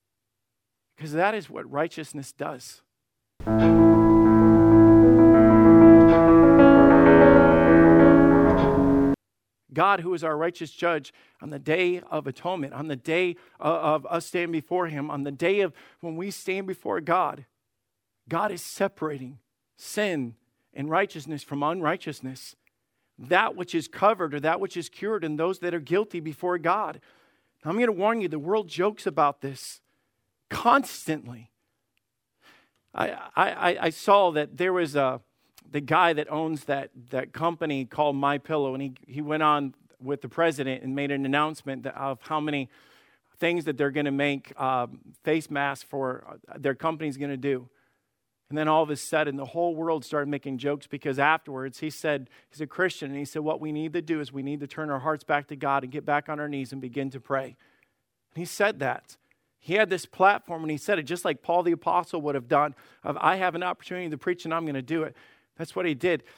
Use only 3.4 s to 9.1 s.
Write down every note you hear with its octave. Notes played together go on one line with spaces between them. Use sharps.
A2
E3
E4
E4
E4
A2
E3
A2
E4
E4
B3
E4
A2
E4
E3
E4
E3
E3
E3
C#4
C#4
E2
E2
E2
C#4
C#4
C#4
E3
E2
C#4
E2
E2
F#2
C#3
F#2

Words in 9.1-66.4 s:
God, who is our righteous judge, on the day of atonement, on the day of us standing before Him, on the day of when we stand before God, God is separating sin and righteousness from unrighteousness. That which is covered or that which is cured, and those that are guilty before God. I'm going to warn you, the world jokes about this constantly. I, I, I saw that there was a the guy that owns that, that company called My Pillow, and he, he went on with the president and made an announcement of how many things that they're going to make uh, face masks for uh, their company's going to do. And then all of a sudden, the whole world started making jokes because afterwards he said, he's a Christian, and he said, What we need to do is we need to turn our hearts back to God and get back on our knees and begin to pray. And he said that. He had this platform and he said it just like Paul the Apostle would have done of, I have an opportunity to preach and I'm going to do it. That's what he did.